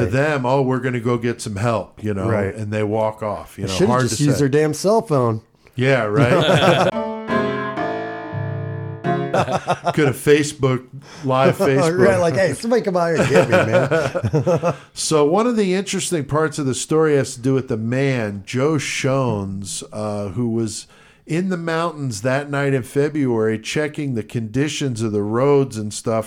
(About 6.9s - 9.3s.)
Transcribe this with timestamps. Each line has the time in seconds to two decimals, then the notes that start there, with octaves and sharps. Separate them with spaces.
6.92 A3 D5
7.28 F#2 C3 G#3
7.77 A1 D#4 F5
8.32 G#2 C#3 E3
9.04 C#3 F3 F4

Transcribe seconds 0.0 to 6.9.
to them oh we're going to go get some help you know Right. and they walk off you know hard just to used say their damn cell phone. yeah right